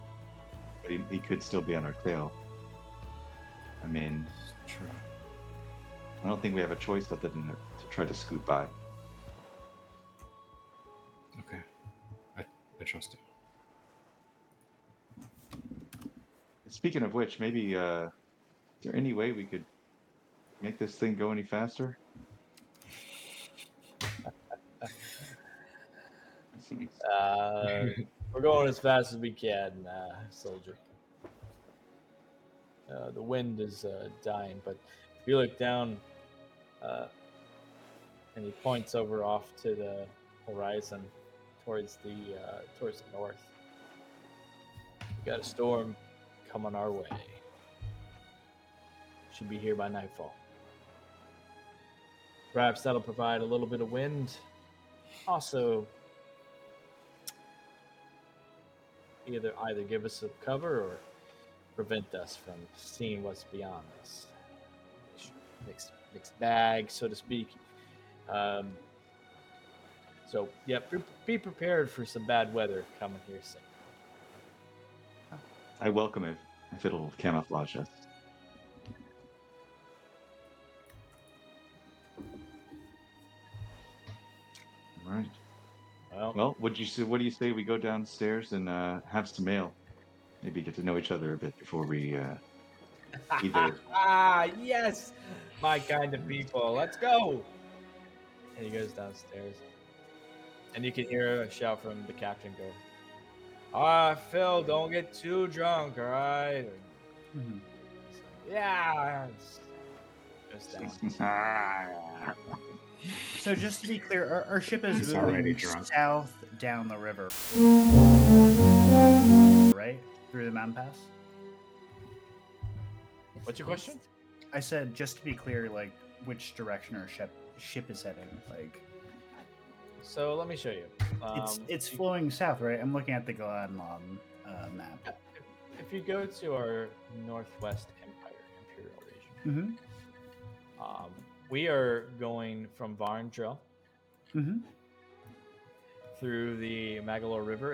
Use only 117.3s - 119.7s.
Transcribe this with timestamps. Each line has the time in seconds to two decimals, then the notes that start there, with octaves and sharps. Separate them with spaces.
117.55 A#3
117.89 D2 C3 A#3
118.24 A3
118.56 F#2 A#3
118.92 C4
119.24 F#2 A#3